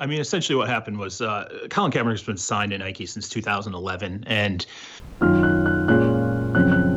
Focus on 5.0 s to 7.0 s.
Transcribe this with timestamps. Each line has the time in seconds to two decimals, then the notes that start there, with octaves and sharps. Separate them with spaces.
5.21 F#2 D#3 F#3 C#4 F4 F6
5.43 F#6
5.66 F#6
5.88 A#2 G#3 C#4 F4 F#6
6.55 F#2 C#3 F3 C4 F#6
6.72 F#6